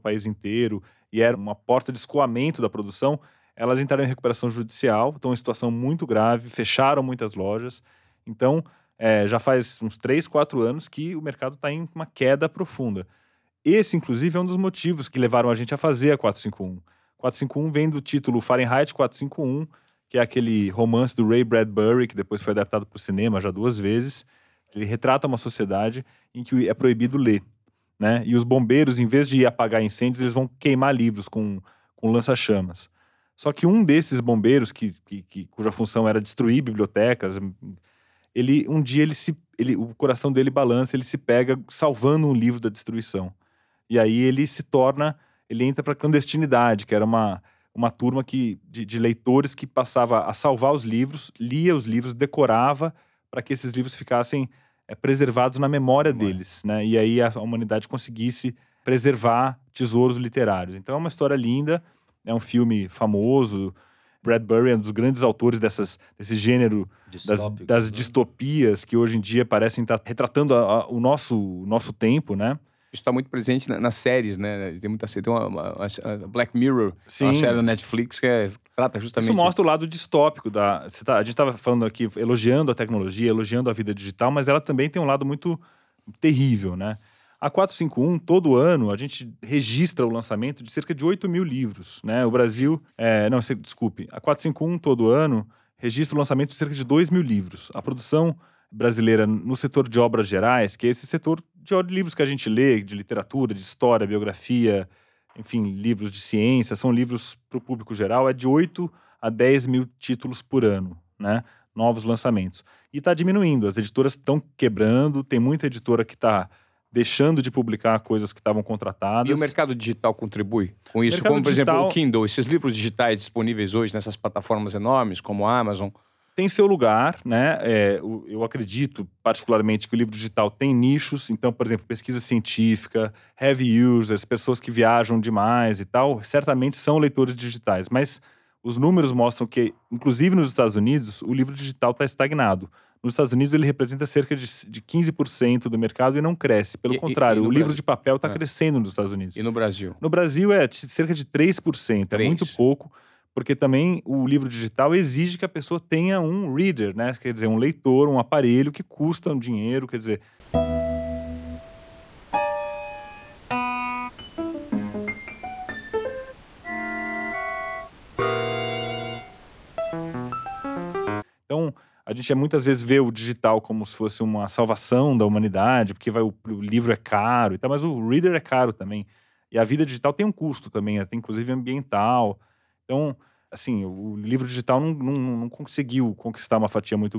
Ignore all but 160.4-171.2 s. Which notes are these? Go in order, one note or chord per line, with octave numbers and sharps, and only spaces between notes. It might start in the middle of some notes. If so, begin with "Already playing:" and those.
D#2 B3 E5
D5 G#5 A#5
B3
F#7
E4
D4
G#2
G#3
C7
D7
F#5
A6
A4
C5
A3 D#4 F4 G4 F5 B6
E5 F#5 C#6
A#2 E4 G4 A#4 B4 F5 F#5 D#6
E5
E3
B2
E6
G5
C#4
F3
G4
G#2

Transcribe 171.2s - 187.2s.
Então, a gente muitas vezes vê o digital como se fosse uma salvação da humanidade, porque vai, o, o livro é caro e tal, mas o reader é caro também. E a vida digital tem um custo também, tem inclusive ambiental. Então, assim, o livro digital não, não, não, conseguiu conquistar uma fatia muito